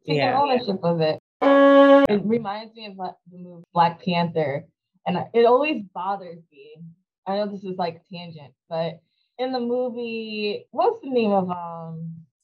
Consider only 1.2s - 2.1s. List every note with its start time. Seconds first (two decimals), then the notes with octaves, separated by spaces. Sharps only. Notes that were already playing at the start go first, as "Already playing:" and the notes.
1.42 C#4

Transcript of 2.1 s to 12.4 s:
It reminds me of the movie black panther and it always bothers me I know this is like tangent, but in the movie, what's the name of um